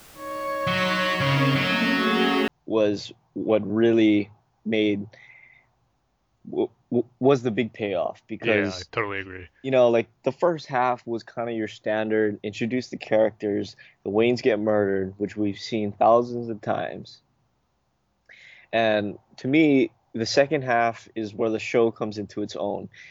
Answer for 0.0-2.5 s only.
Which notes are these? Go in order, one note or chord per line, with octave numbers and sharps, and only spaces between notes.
D#4 C#5
F#3 C6 B6
C#3 C4 A#4
F#3 A3 A#3 C#4
F#4 G#4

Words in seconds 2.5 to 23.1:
was what really made w- w- was the big payoff Yeah, because I totally agree. you know, like the first half was kind of your standard, introduce the characters, the Waynes get murdered, which we've seen thousands of times. And to me, the second half is where the show comes into its own.